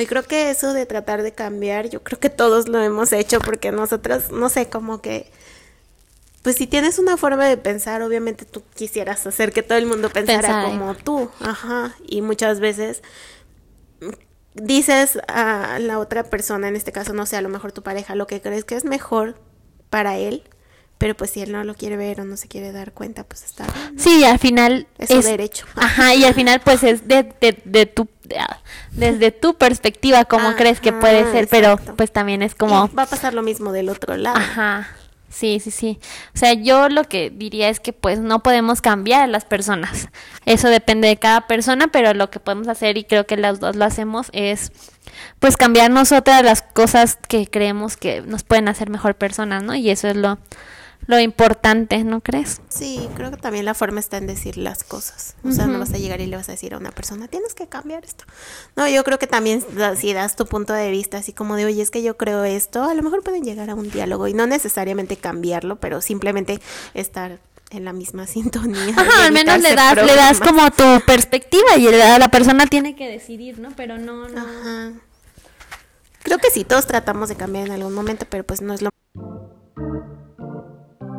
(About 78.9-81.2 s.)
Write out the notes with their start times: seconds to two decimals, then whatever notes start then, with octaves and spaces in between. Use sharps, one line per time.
79.15 G2 F3 A3
79.77 D2 D3 A3 D#4
80.39 D3 F3 A#3
81.01 C3 G3 C4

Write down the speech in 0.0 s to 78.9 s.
Y creo que eso de tratar de cambiar, yo creo que todos lo hemos hecho porque nosotros, no sé, como que... Pues si tienes una forma de pensar, obviamente tú quisieras hacer que todo el mundo pensara como tú. Ajá. Y muchas veces dices a la otra persona, en este caso, no sé, a lo mejor tu pareja, lo que crees que es mejor para él. Pero pues si él no lo quiere ver o no se quiere dar cuenta, pues está bien. Sí, al final Es su derecho. Ajá, y al final pues es de, de, de tu de- ah, desde tu perspectiva cómo Ajá, crees que puede ser, pero pues también es como Y va a pasar lo mismo del otro lado. Ajá. Sí, sí, sí. O sea, yo lo que diría es que pues no podemos cambiar a las personas. Eso depende de cada persona, pero lo que podemos hacer y creo que las dos lo hacemos es pues cambiar nosotras las cosas que creemos que nos pueden hacer mejor personas, ¿no? Y eso es lo lo importante, ¿no crees? Sí, creo que también la forma está en decir las cosas. O sea, no vas a llegar y le vas a decir a una persona, tienes que cambiar esto. No, yo creo que también si das tu punto de vista así como de, oye, es que yo creo esto, a lo mejor pueden llegar a un diálogo y no necesariamente cambiarlo, pero simplemente estar en la misma sintonía. Ajá, al menos le das, le das como tu perspectiva y la, la persona tiene que decidir, ¿no? Pero no, no. Ajá. Creo que sí, todos tratamos de cambiar en algún momento, pero pues no es lo